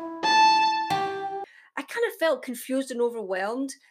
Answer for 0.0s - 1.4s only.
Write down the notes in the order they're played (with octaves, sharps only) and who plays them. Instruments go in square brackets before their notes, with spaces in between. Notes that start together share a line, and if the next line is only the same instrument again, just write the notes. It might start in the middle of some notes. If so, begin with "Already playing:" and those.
Already playing: [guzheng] E4
[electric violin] A5
[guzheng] G4